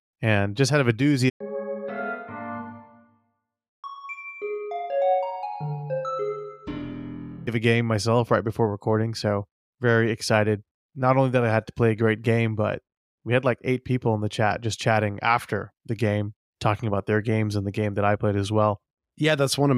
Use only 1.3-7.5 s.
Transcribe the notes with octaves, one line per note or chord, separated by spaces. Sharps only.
G#3 G#4 C#5
B3 A4 E5 F5
G#2 A#3 D4 C6
C#6
D7
G#4
F5
C#5
F#5
A#5
G#5
D3
C5
E6
G#4
E1 E2 C3 D4